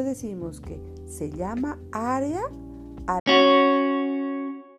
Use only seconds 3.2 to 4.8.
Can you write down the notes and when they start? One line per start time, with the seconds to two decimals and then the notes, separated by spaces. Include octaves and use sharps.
3.27 C#4 F#4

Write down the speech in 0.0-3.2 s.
decimos que se llama área a